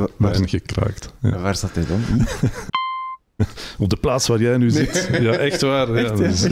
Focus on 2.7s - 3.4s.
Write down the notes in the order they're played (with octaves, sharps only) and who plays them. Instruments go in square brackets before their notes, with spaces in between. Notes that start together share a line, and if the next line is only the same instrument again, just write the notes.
[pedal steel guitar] C6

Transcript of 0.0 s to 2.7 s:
waar, gekraakt. Ja. Waar zat hij dan?